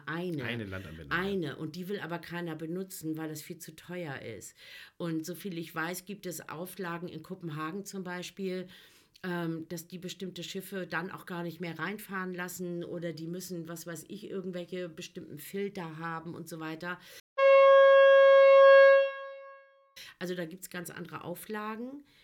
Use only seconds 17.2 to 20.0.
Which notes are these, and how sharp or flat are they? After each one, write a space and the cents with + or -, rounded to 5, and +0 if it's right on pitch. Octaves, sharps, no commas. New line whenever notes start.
C#5 -25